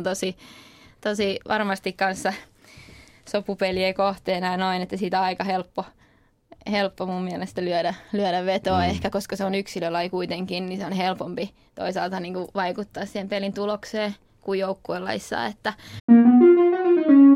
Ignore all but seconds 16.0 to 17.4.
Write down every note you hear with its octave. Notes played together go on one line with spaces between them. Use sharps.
A#3
B3
F4
F4
F#4
F4
D#4
C#4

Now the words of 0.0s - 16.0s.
on tosi, tosi varmasti kanssa sopupelien kohteena ja noin, että siitä on aika helppo, helppo mun mielestä lyödä, lyödä vetoa mm. ehkä, koska se on yksilölaji kuitenkin, niin se on helpompi toisaalta niin kuin vaikuttaa siihen pelin tulokseen kuin joukkuelaissa, että,